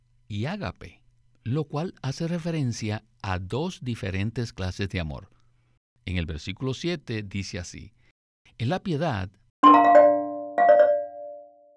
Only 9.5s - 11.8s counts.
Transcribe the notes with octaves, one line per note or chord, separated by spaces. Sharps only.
D4 A#4 G5 C6
F5 A#5
F5
D5 G5
F5
D5
D5